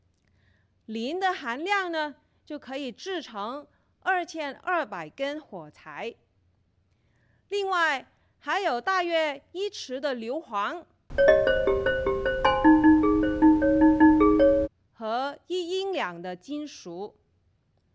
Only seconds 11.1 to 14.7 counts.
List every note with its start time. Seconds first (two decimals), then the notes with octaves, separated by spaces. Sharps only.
11.18 C#5
11.28 G4 D#5
11.47 C5
11.67 G4
11.86 C5
12.07 G4
12.26 C5
12.45 C5 G#5 C6
12.64 D#4
12.84 D#4
13.03 G#4
13.23 C5
13.42 D#4
13.62 C#5
13.81 D#4
14.00 D#4
14.20 G#4
14.40 C#5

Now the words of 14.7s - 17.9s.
和一英两的金属。